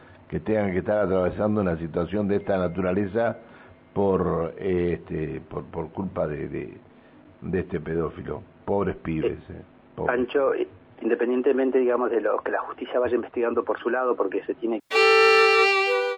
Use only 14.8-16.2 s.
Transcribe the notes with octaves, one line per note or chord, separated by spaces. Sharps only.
G4 A4
B4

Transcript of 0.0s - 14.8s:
que tengan que estar atravesando una situación de esta naturaleza por este por, por culpa de, este pedófilo. Pobres pibes. Eh, Pancho, independientemente, digamos, de lo que la justicia vaya investigando por su lado, porque se tiene